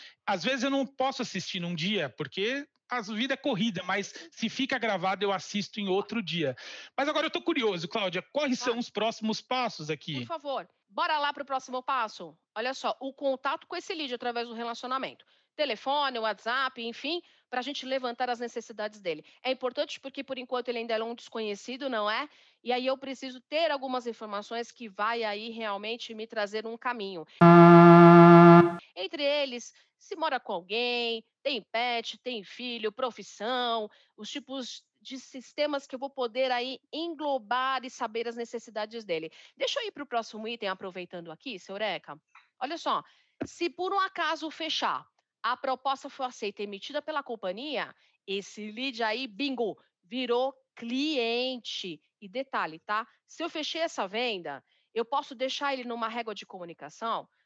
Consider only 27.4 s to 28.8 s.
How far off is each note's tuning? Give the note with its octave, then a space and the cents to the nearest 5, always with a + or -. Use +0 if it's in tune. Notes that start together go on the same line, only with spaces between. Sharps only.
F3 -35